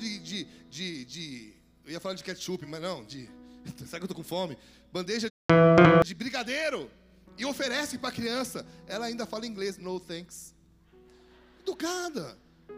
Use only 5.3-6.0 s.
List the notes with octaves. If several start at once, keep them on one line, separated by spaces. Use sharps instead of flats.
E3
F3
E3